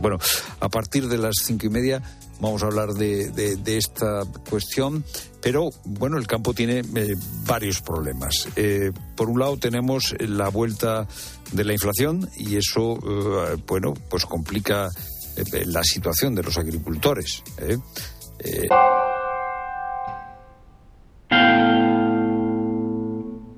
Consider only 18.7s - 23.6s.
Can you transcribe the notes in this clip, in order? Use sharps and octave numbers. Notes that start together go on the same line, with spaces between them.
C5 F#5 G5 C6 D6
A2 B3 F5 G5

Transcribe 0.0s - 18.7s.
Bueno, a partir de las cinco y media vamos a hablar de, esta cuestión, pero bueno, el campo tiene eh, varios problemas. Eh, por un lado tenemos la vuelta de la inflación y eso, bueno, pues complica la situación de los agricultores.